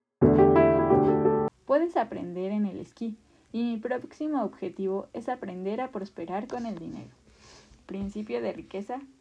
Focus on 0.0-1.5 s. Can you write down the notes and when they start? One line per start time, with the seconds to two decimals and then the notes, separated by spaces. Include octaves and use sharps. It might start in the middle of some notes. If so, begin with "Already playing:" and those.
0.21 E2 D3 A3
0.38 G4
0.56 E4
0.78 E4
0.90 D2 D3 A3 G4
1.08 A4
1.25 A4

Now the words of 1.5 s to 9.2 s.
Puedes aprender en el esquí, y mi próximo objetivo es aprender a prosperar con el dinero. Principio de riqueza.